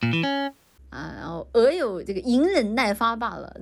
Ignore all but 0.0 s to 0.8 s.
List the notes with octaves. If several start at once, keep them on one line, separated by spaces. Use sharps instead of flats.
A#2
E3
C#4